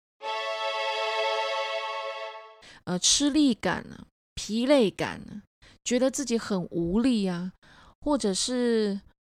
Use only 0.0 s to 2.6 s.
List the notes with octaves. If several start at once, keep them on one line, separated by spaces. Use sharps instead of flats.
A4 C#5 E5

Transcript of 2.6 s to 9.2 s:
呃，吃力感啊，疲累感啊，觉得自己很无力啊，或者是